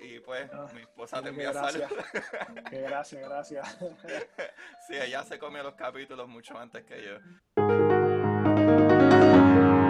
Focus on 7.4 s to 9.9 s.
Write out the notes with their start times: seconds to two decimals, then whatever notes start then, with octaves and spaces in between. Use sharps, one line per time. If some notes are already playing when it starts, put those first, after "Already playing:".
7.57 G#2 G#4
7.69 A#4
7.79 D#3 G#4
7.90 F#4
8.02 D#3
8.24 G#2
8.45 G#2 D#4
8.57 D#4
8.67 D#3 A#3
8.78 D#4
8.89 D#3 F#4
9.00 C#4
9.11 G#2 F#4
9.22 D#4
9.33 F#2 C#4
9.55 D#3